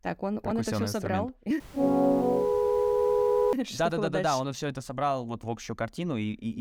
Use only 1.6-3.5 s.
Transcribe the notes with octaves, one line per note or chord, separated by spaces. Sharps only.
C#3 F#3 B3 C#4
G#4 B4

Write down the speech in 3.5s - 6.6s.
Да, да, да, да, да, он все это собрал вот в общую картину, и, и,